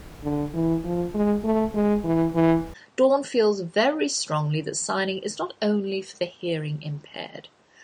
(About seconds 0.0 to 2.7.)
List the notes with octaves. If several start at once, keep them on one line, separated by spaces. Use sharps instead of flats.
D3
E3
F3
G#3
A3
G#3
E3
E3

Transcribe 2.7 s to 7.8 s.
Dawn feels very strongly that signing is not only for the hearing impaired.